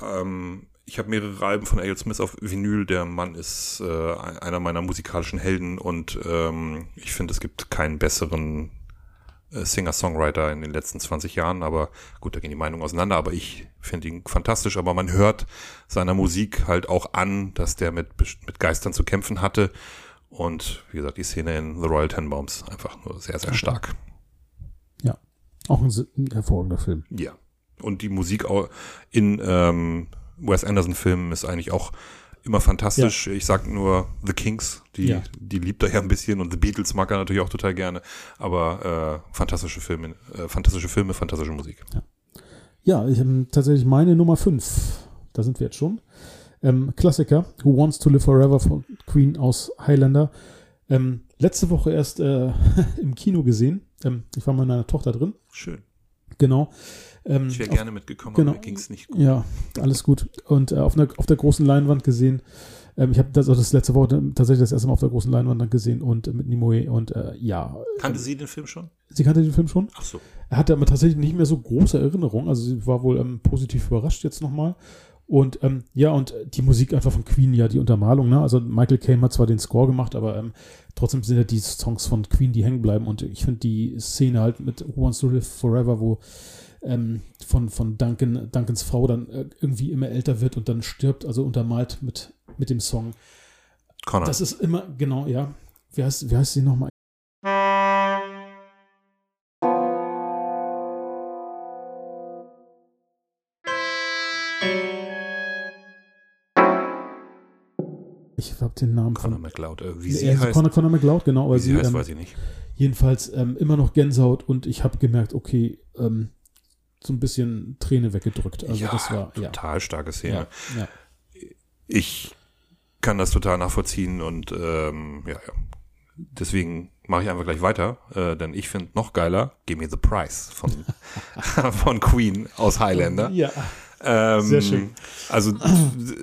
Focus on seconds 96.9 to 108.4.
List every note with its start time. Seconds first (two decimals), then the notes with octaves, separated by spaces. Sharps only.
97.45 G3
99.62 F3 B3 C#5
103.67 E4 C5
104.61 F#3 G3 C#6
105.11 G#5
106.57 F#3 A3 C4 C#4 D#4 E4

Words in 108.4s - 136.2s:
Ich habe den Namen Connor von. McLeod. Äh, wie sie ja, heißt. Connor, Connor McLeod, genau. Wie sie, sie heißt, ähm, weiß ich nicht. Jedenfalls ähm, immer noch Gänsehaut und ich habe gemerkt, okay, ähm, so ein bisschen Träne weggedrückt. Also ja, das war total ja. starke Szene. Ja, ja. Ich kann das total nachvollziehen und ähm, ja, ja. Deswegen mache ich einfach gleich weiter, äh, denn ich finde noch geiler, Give Me the Price von, von Queen aus Highlander. Ja. Ähm, Sehr schön. Also